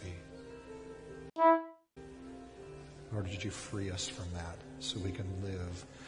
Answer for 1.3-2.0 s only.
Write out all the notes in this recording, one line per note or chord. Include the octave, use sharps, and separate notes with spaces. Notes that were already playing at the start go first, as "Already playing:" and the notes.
E4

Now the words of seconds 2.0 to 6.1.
Lord, did you free us from that so we can live